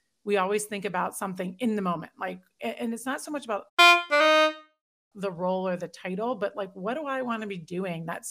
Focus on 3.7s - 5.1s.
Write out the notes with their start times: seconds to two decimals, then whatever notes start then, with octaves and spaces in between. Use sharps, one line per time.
3.79 F4
4.12 D4
4.21 D#4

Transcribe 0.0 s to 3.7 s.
we always think about something in the moment, like, and it's not so much about